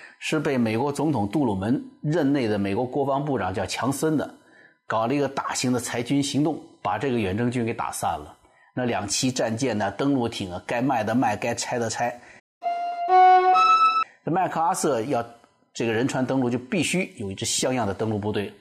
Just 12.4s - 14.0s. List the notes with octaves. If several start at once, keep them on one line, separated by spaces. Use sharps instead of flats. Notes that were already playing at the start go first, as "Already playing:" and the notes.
F5
F#4
E6